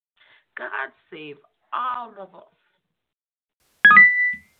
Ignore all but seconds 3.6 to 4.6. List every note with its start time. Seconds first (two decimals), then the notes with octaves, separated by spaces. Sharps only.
3.85 G#6
3.91 D#6
3.97 B6